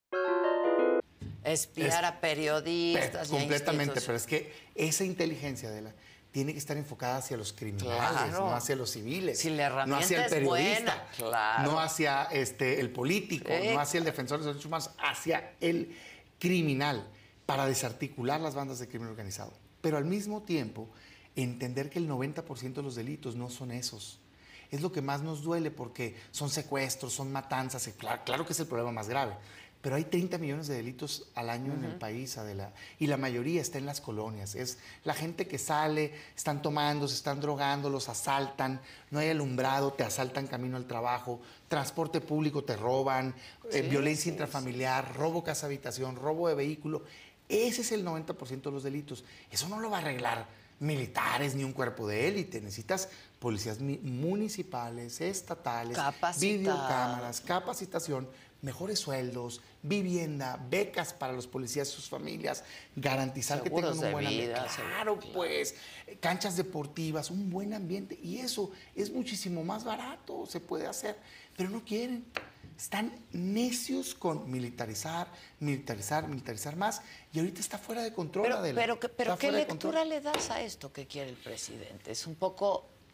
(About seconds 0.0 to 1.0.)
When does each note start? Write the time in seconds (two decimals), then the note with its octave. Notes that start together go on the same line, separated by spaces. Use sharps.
0.13 F#4 C#5 E6 F6 G6
0.24 F4 A5
0.43 D5 D#5 A#5 C6
0.63 E4 F4 G#4 B4 D#5 F5
0.79 C4 A4 B4 C5